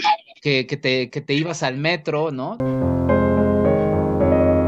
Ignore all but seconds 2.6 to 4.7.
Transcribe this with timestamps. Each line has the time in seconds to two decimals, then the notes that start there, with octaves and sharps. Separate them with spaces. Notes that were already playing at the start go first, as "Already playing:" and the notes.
Already playing: C3 C5
2.81 F2
3.09 G#3 C5
3.37 G#3
3.65 D#3 C#5
3.92 F2
4.20 F2 C#5
4.32 D#5
4.39 C#5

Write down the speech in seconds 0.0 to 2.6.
que, te, que, te, ibas al metro, ¿no?